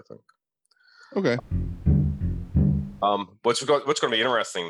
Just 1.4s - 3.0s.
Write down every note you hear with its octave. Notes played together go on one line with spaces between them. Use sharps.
F1
D#2 D3 G3
F1
D#2 D3 G3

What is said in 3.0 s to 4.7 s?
Um, what's go- what's going to be interesting